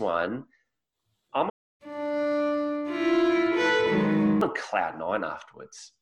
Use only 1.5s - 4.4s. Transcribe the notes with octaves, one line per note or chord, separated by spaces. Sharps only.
D4
E4 F4
A4 B4
D#3 F#3 G#3